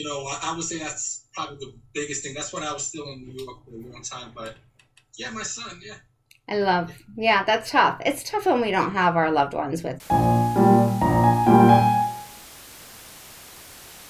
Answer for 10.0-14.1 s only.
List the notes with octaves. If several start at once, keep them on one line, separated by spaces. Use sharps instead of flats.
A#1 G#5
A#2 G3
A#1 A#5
G#5
A#2 G3 G5
G5
G#5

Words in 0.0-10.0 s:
know, I, I, would say that's probably the biggest thing. That's when I was still in New York for a long time. But yeah, my son, yeah. I love, yeah, that's tough. It's tough when we don't have our loved ones with